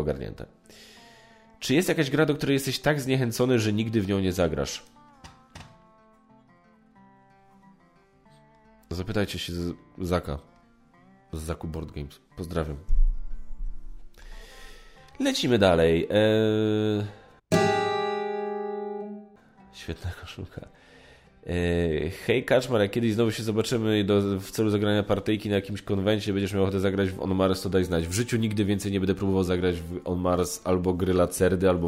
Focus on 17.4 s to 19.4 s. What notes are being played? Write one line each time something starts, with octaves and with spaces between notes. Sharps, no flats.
G#3 G4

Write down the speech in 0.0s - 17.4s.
ogarnięte. Czy jest jakaś gra, do której jesteś tak zniechęcony, że nigdy w nią nie zagrasz? Zapytajcie się Zaka z Zaku Board Games. Pozdrawiam. Lecimy dalej. Eee...